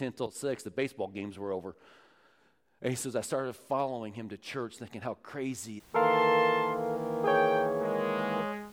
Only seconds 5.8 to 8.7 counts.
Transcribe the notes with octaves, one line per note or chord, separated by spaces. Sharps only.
D#3 E3 A#3 A4 A#4 F5 A5 C6
G#4 C#5 G5
G#3